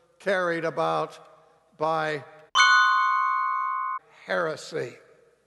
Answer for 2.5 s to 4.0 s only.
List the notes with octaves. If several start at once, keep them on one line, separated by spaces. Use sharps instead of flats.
C6 C#6 D#6 F#6 C#7